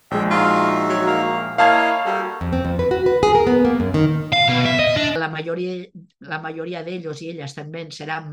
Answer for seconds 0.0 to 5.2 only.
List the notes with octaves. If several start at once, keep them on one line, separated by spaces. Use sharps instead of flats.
A#1 G#3 E5 G5
D#4 F4 F#4 E5
F#3
A#3
A#3 E4 C#5 D#5 F5 A5 G#6
G3 F#4 A4 A#4
F2
C4
F2
B4
F#4
B4
G#4
A#4
B3
A#3
F#2
D#3
F5
B2
E5
D#5
D4